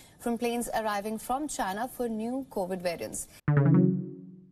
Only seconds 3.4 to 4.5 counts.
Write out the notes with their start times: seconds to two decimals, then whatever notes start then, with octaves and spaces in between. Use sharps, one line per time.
3.48 D3
3.57 C#3
3.65 E3
3.74 F#3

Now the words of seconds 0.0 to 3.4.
from planes arriving from China for new COVID variants.